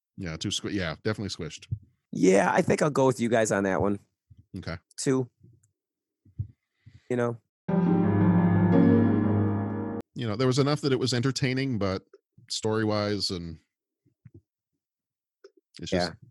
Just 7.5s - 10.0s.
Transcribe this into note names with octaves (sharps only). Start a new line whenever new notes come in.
F3 G3
G#2
G#1
F3
G#1
F3
G#1 A#3 C#4
G#2
G#2
G#1